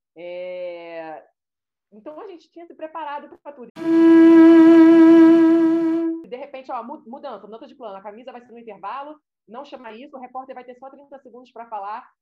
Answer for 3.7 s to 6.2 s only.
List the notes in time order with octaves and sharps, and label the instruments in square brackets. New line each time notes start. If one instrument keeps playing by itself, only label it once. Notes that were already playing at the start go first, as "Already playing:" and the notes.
[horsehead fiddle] E4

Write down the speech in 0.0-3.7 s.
É... Então a gente tinha se preparado para tudo.